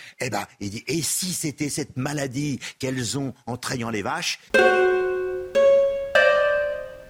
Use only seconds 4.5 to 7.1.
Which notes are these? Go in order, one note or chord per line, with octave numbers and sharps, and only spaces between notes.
F#4 C5
C#5
C5 D5 D#5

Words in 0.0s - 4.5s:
Eh ben, il dit, et si c'était cette maladie qu'elles ont en trayant les vaches